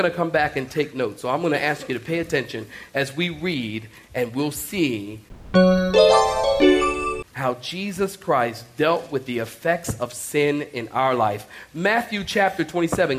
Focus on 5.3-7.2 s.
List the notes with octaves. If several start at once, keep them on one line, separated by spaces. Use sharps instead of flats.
F#3 C#5
A4 C5 D#5
C5 E5 G5 A5 C6 D6
C#5
D4 F#4 A4
D6 E7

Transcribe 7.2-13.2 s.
how Jesus Christ dealt with the effects of sin in our life. Matthew chapter 27.